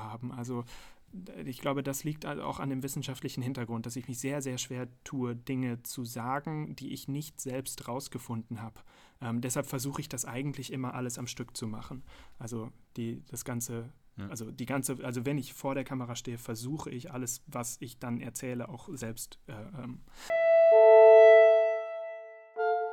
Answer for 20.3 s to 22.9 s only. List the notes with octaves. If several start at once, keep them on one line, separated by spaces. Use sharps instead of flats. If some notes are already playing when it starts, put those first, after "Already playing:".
Already playing: E5
A4
A4 F5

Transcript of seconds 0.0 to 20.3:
haben. Also ich glaube, das liegt also auch an dem wissenschaftlichen Hintergrund, dass ich mich sehr, sehr schwer tue, Dinge zu sagen, die ich nicht selbst rausgefunden habe. Ähm, deshalb versuche ich das eigentlich immer alles am Stück zu machen. Also die, das ganze, ja. also die ganze, also wenn ich vor der Kamera stehe, versuche ich alles, was ich dann erzähle, auch selbst äh, ähm,